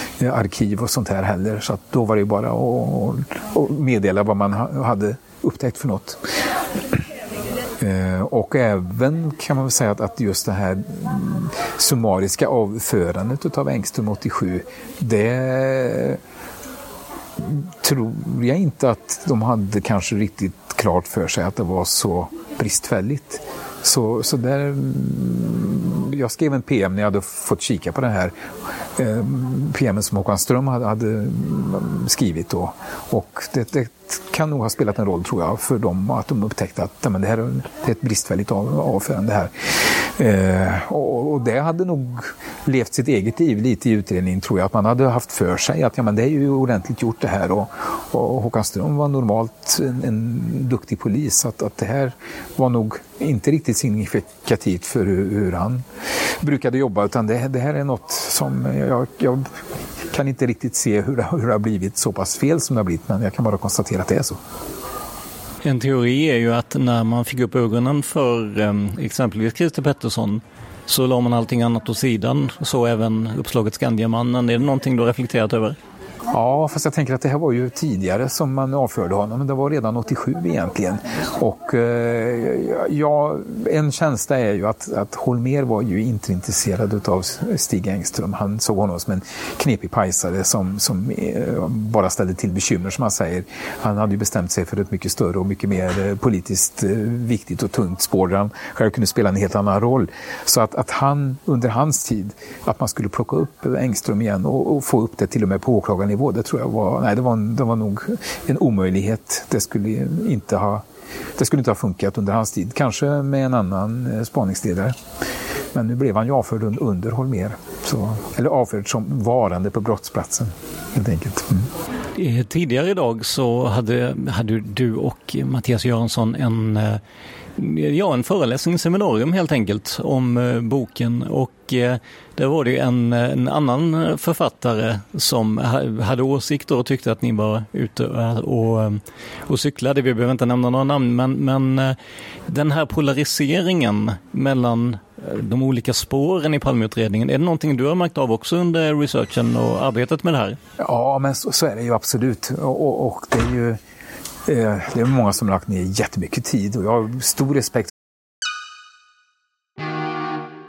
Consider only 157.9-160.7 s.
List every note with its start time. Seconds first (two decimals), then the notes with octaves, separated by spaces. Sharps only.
158.42 D#6 F#6
159.79 D#3 A#3 F#4 G4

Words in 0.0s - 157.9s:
eh, arkiv och sånt här heller. Så att då var det ju bara att meddela vad man hade upptäckt för något. Eh, och även kan man väl säga att, att just det här summariska avförandet av Engström 87, det tror jag inte att de hade kanske riktigt klart för sig att det var så bristfälligt. Så, så där, mm, jag skrev en PM när jag hade fått kika på den här eh, PM som Håkan Ström hade, hade mm, skrivit då. Och det, det, kan nog ha spelat en roll tror jag för dem att de upptäckte att men det här det är ett bristfälligt avförande här. Eh, och, och, det hade nog levt sitt eget liv lite i utredningen tror jag. Att man hade haft för sig att ja, men det är ju ordentligt gjort det här. Och, och Håkan Ström var normalt en, en duktig polis. Att, att det här var nog inte riktigt signifikativt för hur, hur han brukade jobba. Utan det, det här är något som jag, jag kan inte riktigt se hur det, hur det har blivit så pass fel som det har blivit. Men jag kan bara konstatera att det är så. En teori är ju att när man fick upp ögonen för ehm, exempelvis Christer Pettersson så la man allting annat åt sidan, så även uppslaget Skandiamannen. Är det någonting du har reflekterat över? Ja, fast jag tänker att det här var ju tidigare som man avförde honom. Det var redan 87 egentligen. Och eh, ja, en känsla är ju att, att Holmer var ju inte intresserad av Stig Engström. Han såg honom som en knepig pajsare som, som eh, bara ställde till bekymmer som han säger. Han hade ju bestämt sig för ett mycket större och mycket mer eh, politiskt viktigt och tungt spår där han själv kunde spela en helt annan roll. Så att, att han under hans tid, att man skulle plocka upp Engström igen och, och få upp det till och med på åklagaren nivå, det tror jag var, nej, det var, det var nog en omöjlighet. Det skulle inte ha det skulle inte ha funkat under hans tid. Kanske med en annan eh, spaningsledare. Men nu blev han ju avförd under Holmer. Så, eller avförd som varande på brottsplatsen, helt enkelt. Mm. Tidigare idag så hade, hade du och Mattias Göransson en eh, ja, en föreläsning, seminarium helt enkelt om eh, boken och eh, där var det en, en annan författare som hade åsikter och tyckte att ni var ute eh, och, eh, och cyklade. Vi behöver inte nämna några namn men, men eh, den här polariseringen mellan de olika spåren i Palmeutredningen, är det någonting du har märkt av också under researchen och arbetet med det här? Ja, men så, så är det ju absolut. Och, och, och det är ju Eh, det är många som har lagt ner jättemycket tid och jag har stor respekt